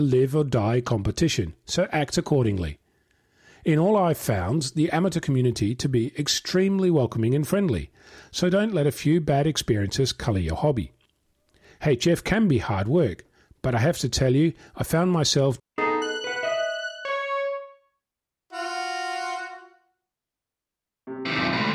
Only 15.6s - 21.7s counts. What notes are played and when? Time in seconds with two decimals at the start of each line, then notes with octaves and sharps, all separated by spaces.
15.78 B3 D#4 G#4 A4
16.02 F#6
16.24 B4 F#5
16.43 D#5 E5
17.05 C#5
18.53 F4 F#4
21.07 C3
21.26 C3 D#3 E6
21.37 B1 F4 D#5
21.53 D2 G#2 B5